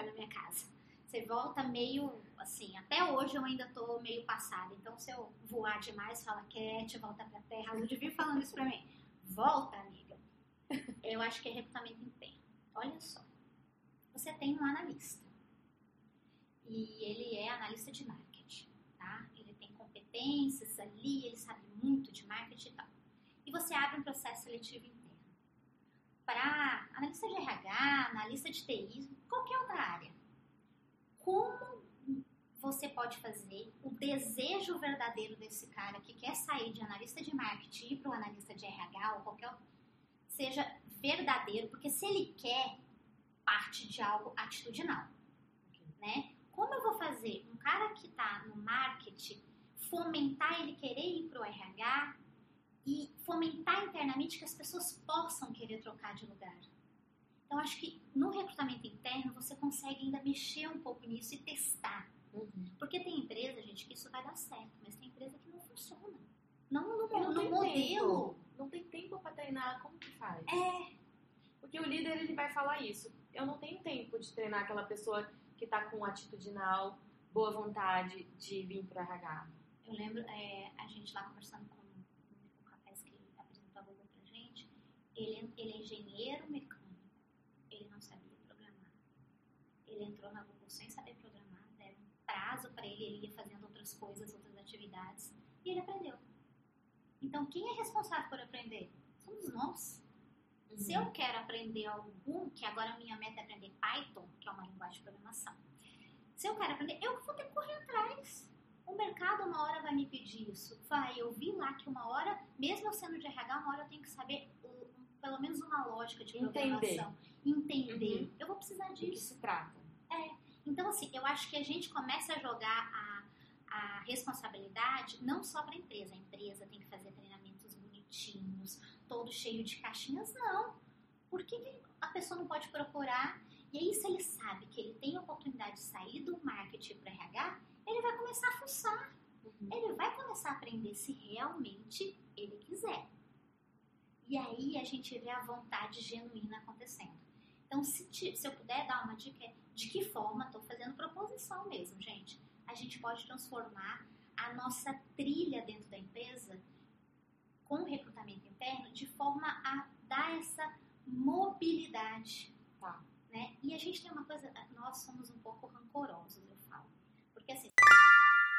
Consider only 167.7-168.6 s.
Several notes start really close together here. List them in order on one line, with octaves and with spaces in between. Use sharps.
B6 D6 A6 F6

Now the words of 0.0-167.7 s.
na minha casa. Você volta meio, assim, até hoje eu ainda tô meio passada. Então, se eu voar demais, fala, Cat, volta pra terra. A Ludivine falando isso pra mim. Volta, amiga. Eu acho que é recrutamento interno. Olha só. Você tem um analista. E ele é analista de marketing, tá? Ele tem competências ali, ele sabe muito de marketing e tal e você abre um processo seletivo interno. Para analista de RH, analista de TI, qualquer outra área. Como você pode fazer o desejo verdadeiro desse cara que quer sair de analista de marketing para o analista de RH ou qualquer outro, seja verdadeiro, porque se ele quer, parte de algo atitudinal, né? Como eu vou fazer um cara que está no marketing fomentar ele querer ir para o RH e fomentar internamente que as pessoas possam querer trocar de lugar. Então, acho que no recrutamento interno você consegue ainda mexer um pouco nisso e testar. Uhum. Porque tem empresa, gente, que isso vai dar certo, mas tem empresa que não funciona. Não no, não no modelo. Tempo. Não tem tempo para treinar, como que faz? É. Porque o líder ele vai falar isso. Eu não tenho tempo de treinar aquela pessoa que está com atitudinal, boa vontade de vir para RH. Eu lembro é, a gente lá conversando com Ele, ele é engenheiro mecânico. Ele não sabia programar. Ele entrou na Google sem saber programar. Deram um prazo para ele, ele ia fazendo outras coisas, outras atividades. E ele aprendeu. Então, quem é responsável por aprender? Somos nós. Uhum. Se eu quero aprender algum, que agora a minha meta é aprender Python, que é uma linguagem de programação. Se eu quero aprender, eu vou ter que correr atrás. O mercado uma hora vai me pedir isso. Vai, eu vi lá que uma hora, mesmo eu sendo de RH, uma hora eu tenho que saber pelo menos uma lógica de programação. Entender. Entender. Uhum. Eu vou precisar disso. que se trata. É. Então, assim, eu acho que a gente começa a jogar a, a responsabilidade não só para a empresa. A empresa tem que fazer treinamentos bonitinhos, todo cheio de caixinhas, não. Por que, que a pessoa não pode procurar? E aí, se ele sabe que ele tem a oportunidade de sair do marketing para RH, ele vai começar a fuçar. Uhum. Ele vai começar a aprender se realmente ele quiser. E aí a gente vê a vontade genuína acontecendo. Então, se, te, se eu puder dar uma dica, é de que forma, estou fazendo proposição mesmo, gente, a gente pode transformar a nossa trilha dentro da empresa com o recrutamento interno de forma a dar essa mobilidade. Tá. Né? E a gente tem uma coisa, nós somos um pouco rancorosos, eu falo. Porque assim,